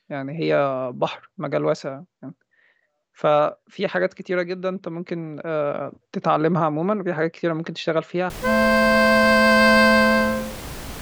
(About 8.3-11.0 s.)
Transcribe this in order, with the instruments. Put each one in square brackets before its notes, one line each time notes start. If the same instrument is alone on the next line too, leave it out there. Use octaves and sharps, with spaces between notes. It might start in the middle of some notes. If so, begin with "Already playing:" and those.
[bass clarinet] A3 [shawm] C5